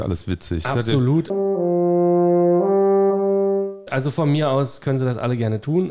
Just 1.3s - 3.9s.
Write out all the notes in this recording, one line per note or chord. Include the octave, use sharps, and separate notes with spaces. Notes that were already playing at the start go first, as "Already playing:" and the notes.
Already playing: G3
F3
G3
G3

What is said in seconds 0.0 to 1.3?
alles witzig. Absolut.